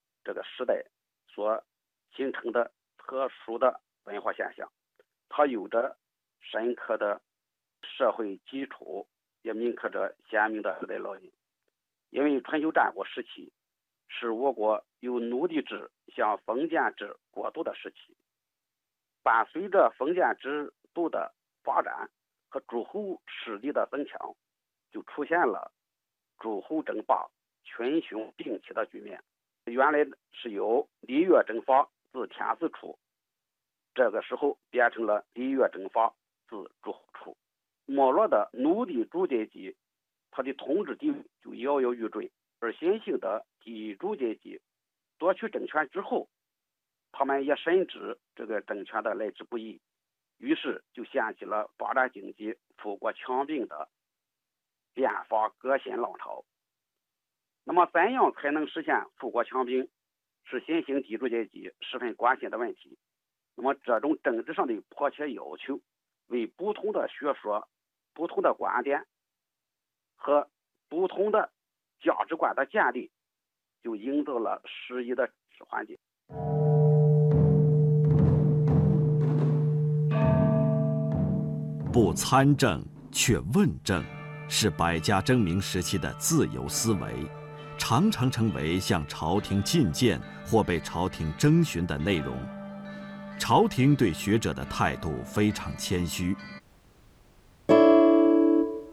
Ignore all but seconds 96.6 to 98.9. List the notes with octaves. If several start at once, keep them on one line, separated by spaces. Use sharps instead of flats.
D4 E4 A4 C#5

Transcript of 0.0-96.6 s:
这个时代所形成的特殊的文化现象，它有着深刻的社会基础，也铭刻着鲜明的时代烙印。因为春秋战国时期是我国由奴隶制向封建制过渡的时期，伴随着封建制度的发展和诸侯势力的增强，就出现了诸侯争霸、群雄并起的局面。原来是由礼乐征伐自天子出，这个时候变成了礼乐征伐自诸侯出，没落的奴隶主阶级。他的统治地位就摇摇欲坠，而新兴的地主阶级夺取政权之后，他们也深知这个政权的来之不易，于是就掀起了发展经济、富国强兵的变法革新浪潮。那么，怎样才能实现富国强兵，是新兴地主阶级十分关心的问题。那么，这种政治上的迫切要求，为不同的学说、不同的观点。和不同的价值观的建立，就营造了适宜的环境。不参政却问政，是百家争鸣时期的自由思维，常常成为向朝廷进谏或被朝廷征询的内容。朝廷对学者的态度非常谦虚。